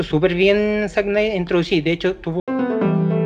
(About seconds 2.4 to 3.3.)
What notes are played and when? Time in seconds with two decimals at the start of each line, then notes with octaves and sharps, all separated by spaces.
2.48 C4
2.59 B3
2.70 A3
2.81 E3 G3
3.10 A3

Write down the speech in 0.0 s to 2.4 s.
súper bien Zack Snyder introducir. De hecho, tuvo